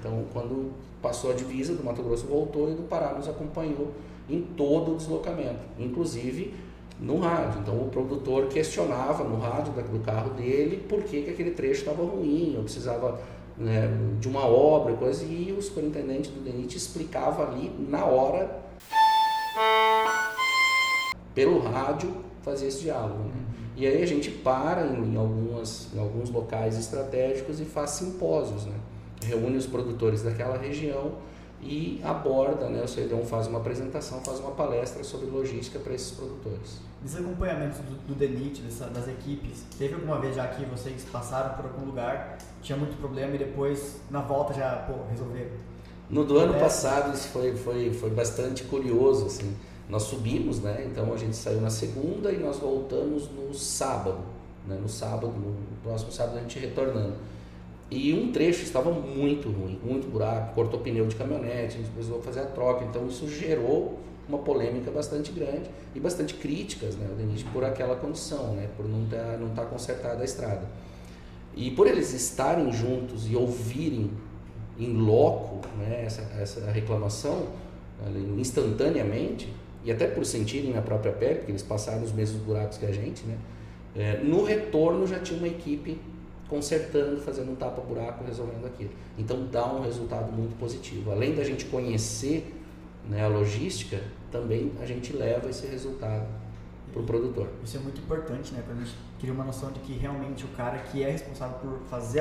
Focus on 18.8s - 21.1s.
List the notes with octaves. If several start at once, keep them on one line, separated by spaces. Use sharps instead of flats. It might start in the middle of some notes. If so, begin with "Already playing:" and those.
A5
A3
F#6
C6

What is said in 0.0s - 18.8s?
Então, quando passou a divisa, do Mato Grosso voltou e do Pará nos acompanhou em todo o deslocamento, inclusive no rádio. Então, o produtor questionava no rádio do carro dele por que, que aquele trecho estava ruim, ou precisava né, de uma obra, coisa, e o superintendente do DENIT explicava ali na hora,